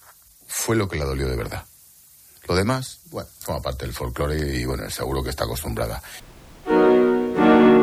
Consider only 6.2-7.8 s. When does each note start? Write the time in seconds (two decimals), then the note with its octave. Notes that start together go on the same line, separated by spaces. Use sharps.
6.67 F#3 B3 D#4 F#4 A#4
7.37 D#3 F#3 A#3 D4 F#4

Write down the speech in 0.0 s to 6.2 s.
fue lo que la dolió de verdad. Lo demás, bueno, forma parte del folclore y bueno, seguro que está acostumbrada.